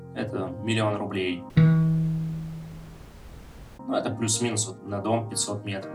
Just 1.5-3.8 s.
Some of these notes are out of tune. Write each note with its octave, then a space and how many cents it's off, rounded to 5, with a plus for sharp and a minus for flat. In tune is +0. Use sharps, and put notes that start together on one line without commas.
E3 -40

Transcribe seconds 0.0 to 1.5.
это миллион рублей.